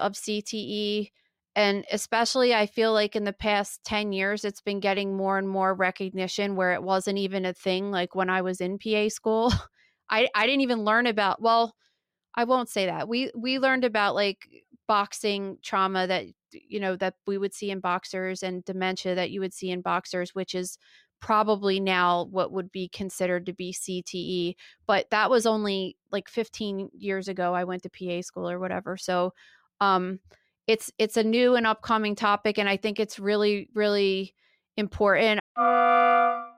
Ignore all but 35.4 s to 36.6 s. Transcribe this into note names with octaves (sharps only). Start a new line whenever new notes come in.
B3 F5 D6